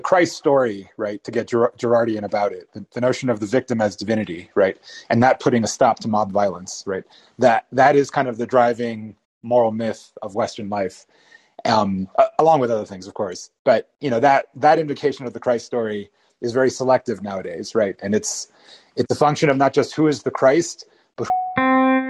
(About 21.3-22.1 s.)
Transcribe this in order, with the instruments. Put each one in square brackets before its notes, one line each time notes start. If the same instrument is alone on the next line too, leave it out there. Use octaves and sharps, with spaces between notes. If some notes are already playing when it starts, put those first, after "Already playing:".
Already playing: [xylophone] F#5
[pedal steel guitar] C4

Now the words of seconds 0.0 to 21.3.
Christ story, right? To get Ger- Girardian about it, the, the notion of the victim as divinity, right, and that putting a stop to mob violence, right? That that is kind of the driving moral myth of Western life um, along with other things, of course. But you know that that indication of the Christ story is very selective nowadays, right? And it's it's a function of not just who is the Christ, but